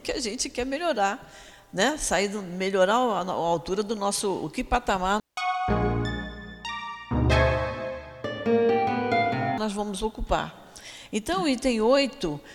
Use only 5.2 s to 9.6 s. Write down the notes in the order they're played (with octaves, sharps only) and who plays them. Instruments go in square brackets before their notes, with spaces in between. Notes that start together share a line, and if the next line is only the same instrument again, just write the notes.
[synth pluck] F#5 C#6 D#6
A#1 G#3
A6
A#5 D6
D2 G#2 B2
C5 D#5 E5 G#5 A5 C#6
[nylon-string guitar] D5
A#3
G4
B3
F5
C3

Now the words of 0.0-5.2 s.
o que a gente quer melhorar, né? Sair, melhorar a, a altura do nosso, o que patamar